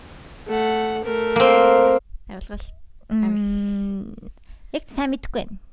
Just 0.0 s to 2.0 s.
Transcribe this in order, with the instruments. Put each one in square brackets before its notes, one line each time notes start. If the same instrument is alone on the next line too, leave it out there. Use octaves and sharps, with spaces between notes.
[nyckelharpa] A3 F#5
A3 A#4
[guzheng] A#3 C4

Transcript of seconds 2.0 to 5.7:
Авилгал. Яг сайн мэдэхгүй байна.